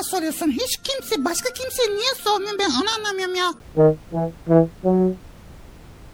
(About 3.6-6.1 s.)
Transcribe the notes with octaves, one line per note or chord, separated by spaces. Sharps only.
D#3
E3
E3
F#3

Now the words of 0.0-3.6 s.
soruyorsun. Hiç kimse başka kimse niye sormuyor ben onu anlamıyorum ya.